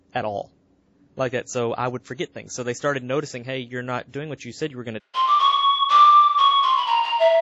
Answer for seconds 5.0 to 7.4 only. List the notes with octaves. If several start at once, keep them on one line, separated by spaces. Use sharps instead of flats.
C6
D6
C#6
D6
C#6
C6
B5
A#5
A#5
E5